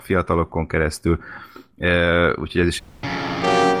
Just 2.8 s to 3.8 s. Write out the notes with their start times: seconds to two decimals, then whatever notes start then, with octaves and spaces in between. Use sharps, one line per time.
3.04 F2 C#3
3.42 F#3 A#3 G4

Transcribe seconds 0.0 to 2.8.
fiatalokon keresztül, úgyhogy ez is